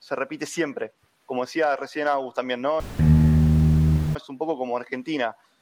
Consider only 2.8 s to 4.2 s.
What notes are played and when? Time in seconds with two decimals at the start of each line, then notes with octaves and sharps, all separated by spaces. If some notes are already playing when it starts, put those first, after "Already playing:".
2.99 D#2